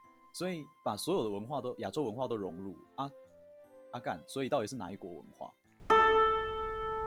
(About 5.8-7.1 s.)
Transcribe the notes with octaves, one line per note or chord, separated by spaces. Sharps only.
A4